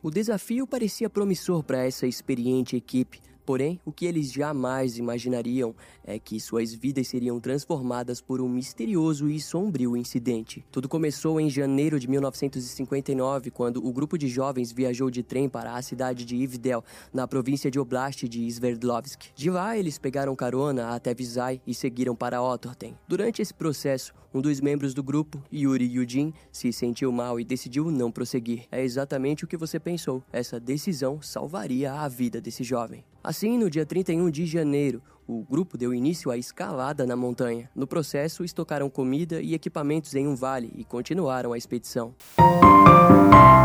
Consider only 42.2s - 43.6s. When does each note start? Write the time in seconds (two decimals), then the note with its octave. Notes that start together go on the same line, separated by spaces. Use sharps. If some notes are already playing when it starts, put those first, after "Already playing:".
42.39 F3 A#5
42.62 G2 C6
42.86 F3 D6
43.10 G2
43.32 C2 C6